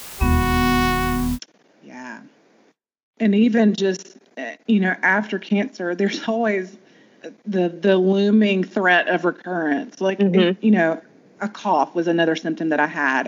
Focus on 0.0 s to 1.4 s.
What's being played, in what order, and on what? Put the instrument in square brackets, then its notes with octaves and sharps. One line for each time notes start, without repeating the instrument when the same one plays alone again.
[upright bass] E1 D#2 [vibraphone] B3 [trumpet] F#4